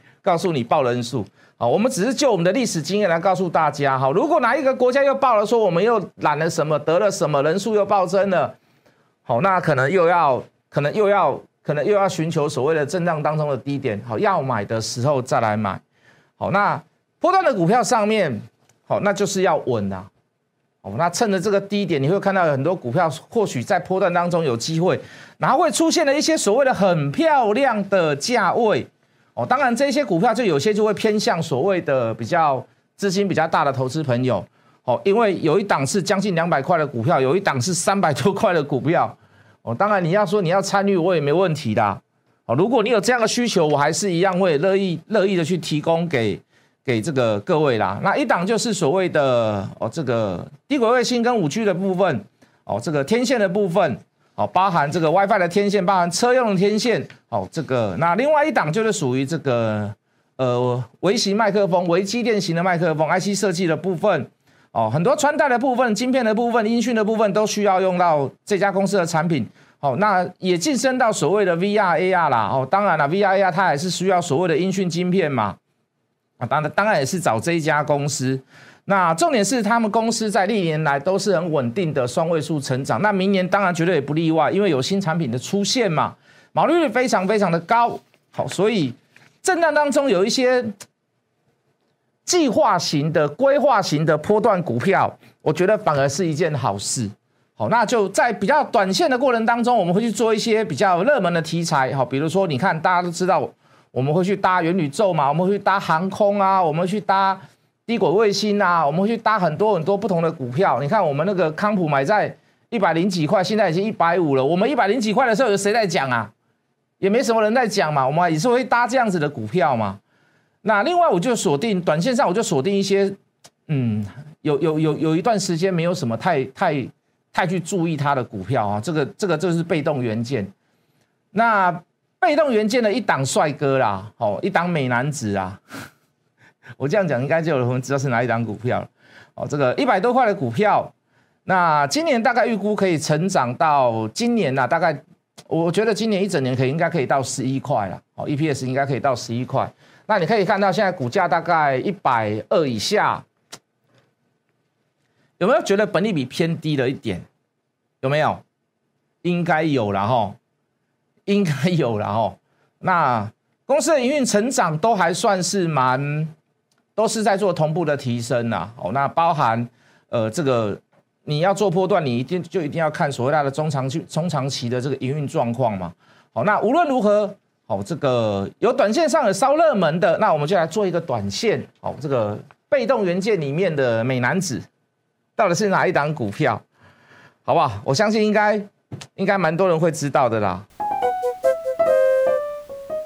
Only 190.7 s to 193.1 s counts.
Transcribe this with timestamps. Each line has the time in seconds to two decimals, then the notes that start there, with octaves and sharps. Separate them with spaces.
190.80 G#5
190.91 G5
191.02 B4 F#5
191.23 B4
191.44 C5 E5
191.65 C5
191.79 E5
191.86 C5 D#5
192.27 D5
192.69 C#5
192.90 D#5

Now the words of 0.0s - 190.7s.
告诉你报人数，好，我们只是就我们的历史经验来告诉大家，好，如果哪一个国家又报了说我们又染了什么，得了什么，人数又暴增了，好，那可能又要，可能又要，可能又要寻求所谓的震荡当中的低点，好，要买的时候再来买，好，那波段的股票上面，好，那就是要稳啊，那趁着这个低点，你会看到很多股票或许在波段当中有机会，然后会出现了一些所谓的很漂亮的价位。哦，当然这些股票就有些就会偏向所谓的比较资金比较大的投资朋友，哦，因为有一档是将近两百块的股票，有一档是三百多块的股票，哦，当然你要说你要参与，我也没问题的，哦，如果你有这样的需求，我还是一样会乐意乐意的去提供给给这个各位啦。那一档就是所谓的哦这个低轨卫星跟五 G 的部分，哦，这个天线的部分。哦，包含这个 WiFi 的天线，包含车用的天线。哦，这个那另外一档就是属于这个 呃微型麦克风、微机电型的麦克风 IC 设计的部分。哦，很多穿戴的部分、晶片的部分、音讯的部分都需要用到这家公司的产品。哦，那也晋升到所谓的 VR AR 啦。哦，当然了，VR AR 它还是需要所谓的音讯晶片嘛。啊，当然当然也是找这一家公司。那重点是他们公司在历年来都是很稳定的双位数成长，那明年当然绝对也不例外，因为有新产品的出现嘛，毛利率非常非常的高。好，所以震荡当中有一些计划型的、规划型的波段股票，我觉得反而是一件好事。好，那就在比较短线的过程当中，我们会去做一些比较热门的题材。好，比如说你看，大家都知道我们会去搭元宇宙嘛，我们会去搭航空啊，我们去搭低轨卫星啊，我们会去搭很多很多不同的股票。你看我们那个康普买在一百零几块，现在已经一百五了。我们一百零几块的时候有谁在讲啊？也没什么人在讲嘛。我们也是会搭这样子的股票嘛。那另外我就锁定短线上，我就锁定一些，嗯，有有有有一段时间没有什么太太。太去注意它的股票啊，这个这个就是被动元件。那被动元件的一档帅哥啦，哦，一档美男子啊。我这样讲应该就有人知道是哪一档股票了。哦，这个一百多块的股票，那今年大概预估可以成长到今年呐，大概我觉得今年一整年可以应该可以到十一块了。哦，EPS 应该可以到十一块。那你可以看到现在股价大概一百二以下。有没有觉得本利比偏低了一点？有没有？应该有了哈，应该有了哦。那公司的营运成长都还算是蛮，都是在做同步的提升呐。哦，那包含呃这个你要做波段，你一定就一定要看所谓的中长期、中长期的这个营运状况嘛。好，那无论如何，哦这个有短线上有烧热门的，那我们就来做一个短线。哦，这个被动元件里面的美男子。到底是哪一档股票，好不好？我相信应该应该蛮多人会知道的啦。